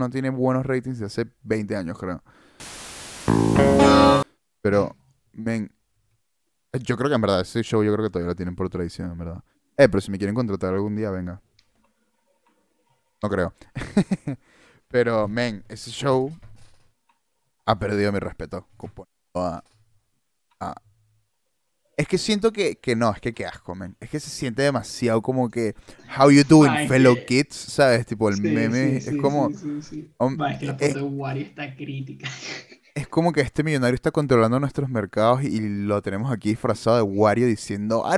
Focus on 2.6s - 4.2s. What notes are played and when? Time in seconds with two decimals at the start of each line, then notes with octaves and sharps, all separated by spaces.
3.28 A1
3.56 F#1 C#2 C#3
3.79 G#2 C#4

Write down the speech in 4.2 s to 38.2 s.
Pero, ven. Yo creo que en verdad, ese show yo creo que todavía lo tienen por tradición, en verdad. Eh, pero si me quieren contratar algún día, venga. No creo. Pero, men, ese show ha perdido mi respeto. Es que siento que, que no, es que qué asco, men. Es que se siente demasiado como que How you doing, fellow que- kids, ¿sabes? Tipo el Sí, meme. sí, es sí, como, Va, es que la eh, foto de Wario está crítica. es como que este millonario está controlando nuestros mercados y lo tenemos aquí disfrazado de Wario diciendo, I